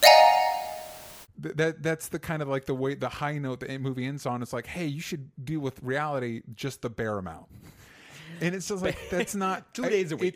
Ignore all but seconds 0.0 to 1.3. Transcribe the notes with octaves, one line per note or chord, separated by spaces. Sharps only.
D5 D#5 F5 F#5 G#5 A#5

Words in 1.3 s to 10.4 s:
th- that that's the kind of like the way the high note the movie ends on. It's like, hey, you should deal with reality just the bare amount. And it's just like that's not Two days a week.